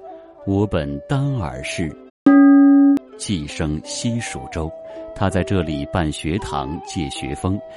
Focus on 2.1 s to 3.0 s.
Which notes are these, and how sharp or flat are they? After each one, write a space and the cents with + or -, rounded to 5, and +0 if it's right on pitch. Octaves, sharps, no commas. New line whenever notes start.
C#4 +20